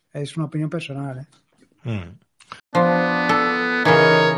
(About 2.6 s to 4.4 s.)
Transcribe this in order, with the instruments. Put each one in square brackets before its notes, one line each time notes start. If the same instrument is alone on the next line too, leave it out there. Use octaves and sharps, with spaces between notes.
[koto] F3 [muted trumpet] B3 [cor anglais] D4
[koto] A4
[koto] C#3 E3 [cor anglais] D#4 [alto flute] A#4 [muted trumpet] C#5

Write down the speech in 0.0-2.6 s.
Es una opinión personal. ¿eh? Mm.